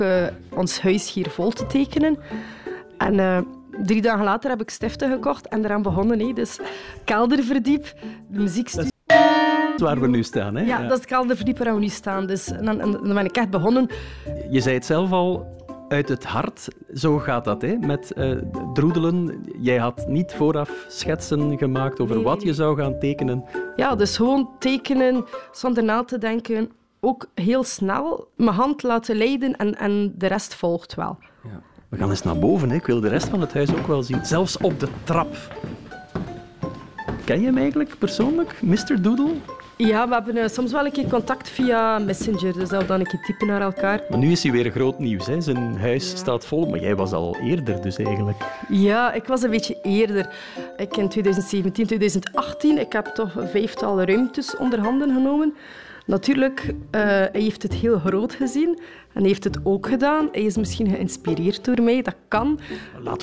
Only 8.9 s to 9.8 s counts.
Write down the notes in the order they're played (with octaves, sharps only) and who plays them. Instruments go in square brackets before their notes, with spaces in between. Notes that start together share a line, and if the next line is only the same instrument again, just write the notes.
[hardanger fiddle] D4 [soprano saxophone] D#4 [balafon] E5 [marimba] F5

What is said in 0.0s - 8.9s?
uh, ons huis hier vol te tekenen. En uh, drie dagen later heb ik stiften gekocht en eraan begonnen. Hè. Dus kelderverdiep, de muziekstudio.